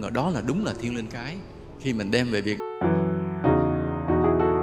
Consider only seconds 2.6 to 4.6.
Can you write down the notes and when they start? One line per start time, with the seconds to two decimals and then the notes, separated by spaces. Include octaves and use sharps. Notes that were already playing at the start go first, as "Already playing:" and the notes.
Already playing: F#4 A4
2.81 F#2 E3
3.44 E2 C#3 F#3 D#4 F#4
4.08 E2 B2 F#3 D#4 F#4
4.24 E4 G#4
4.39 F#4 A4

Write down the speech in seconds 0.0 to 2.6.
ngờ đó là đúng là thiên linh cái khi mình đem về Việt